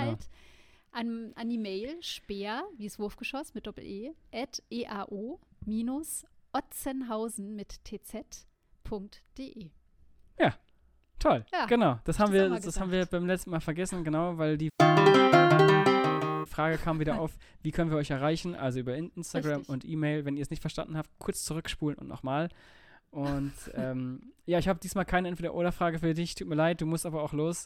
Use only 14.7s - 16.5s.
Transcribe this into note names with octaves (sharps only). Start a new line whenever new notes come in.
D#3 F4
G3
G4
C4
D#3 F4
D#3
G4
G3
C4 G4
D#3
D#3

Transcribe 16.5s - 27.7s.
Frage kam wieder auf, wie können wir euch erreichen? Also über Instagram Richtig. und E-Mail. Wenn ihr es nicht verstanden habt, kurz zurückspulen und nochmal. Und ähm, ja, ich habe diesmal keine Entweder-Oder-Frage für dich. Tut mir leid, du musst aber auch los.